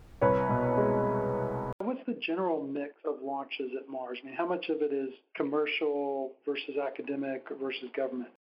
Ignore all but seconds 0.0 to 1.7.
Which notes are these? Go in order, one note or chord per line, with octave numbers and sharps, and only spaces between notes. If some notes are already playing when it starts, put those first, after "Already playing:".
C2 B4 C#5
B2
G#3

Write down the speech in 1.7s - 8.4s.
What's the general mix of launches at Mars? I mean, how much of it is commercial versus academic versus government?